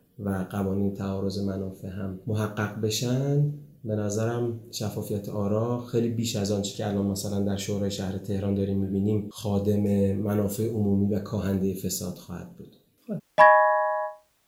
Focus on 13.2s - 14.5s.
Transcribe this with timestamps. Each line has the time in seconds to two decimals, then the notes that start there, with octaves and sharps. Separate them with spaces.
13.38 D#5 G#5 B5 C#6 G#6 A#6